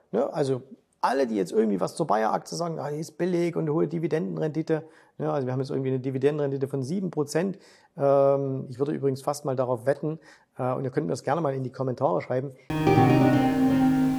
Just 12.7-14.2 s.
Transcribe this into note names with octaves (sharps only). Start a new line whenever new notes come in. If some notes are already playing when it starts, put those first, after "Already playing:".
Already playing: D#3 D4
G4
C3 F#4
D#4
D4
D#3 C4
D#3 C4